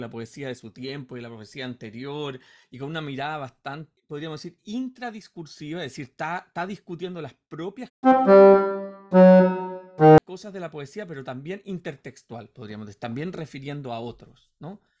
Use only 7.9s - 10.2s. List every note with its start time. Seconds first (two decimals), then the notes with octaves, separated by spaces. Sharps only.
8.05 C4
8.26 G3
9.13 F#3
10.00 D#3